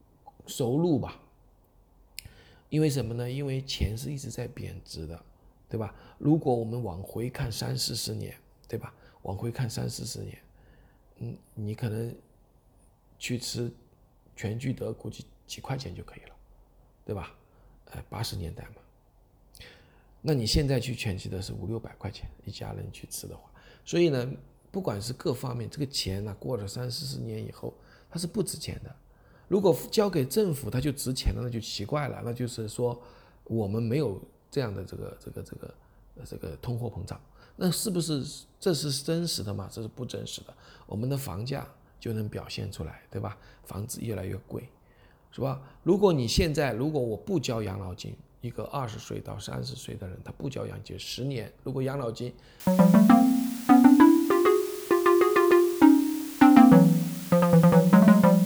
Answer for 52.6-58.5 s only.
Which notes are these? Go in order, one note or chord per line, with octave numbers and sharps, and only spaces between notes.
F#3
F3 G3
G3 A3
A#3 C4
B3 C#4
C4 D4
D4 E4
F4 G4
F#4 G#4
F4 G4
F4 G4
F#4 G#4
F4 G4
F4 G4
C#4 D#4
C4 D4
A#3 C4
E3 F#3
F3
F3
E3
F3
E3 F#3
F#3 G#3
A3
F#3 G#3
F3 G3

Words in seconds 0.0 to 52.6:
收入吧。因为什么呢？因为钱是一直在贬值的，对吧？如果我们往回看三四十年，对吧？往回看三四十年，嗯，你可能去吃全聚德，估计几块钱就可以了，对吧？呃，八十年代嘛，那你现在去全聚的是五六百块钱一家人去吃的话，所以呢，不管是各方面，这个钱呢，过了三四十年以后，它是不值钱的。如果交给政府，它就值钱了，那就奇怪了。那就是说，我们没有这样的这个这个这个呃这个通货膨胀，那是不是这是真实的吗？这是不真实的。我们的房价就能表现出来，对吧？房子越来越贵，是吧？如果你现在如果我不交养老金，一个二十岁到三十岁的人，他不交养老金十年，如果养老金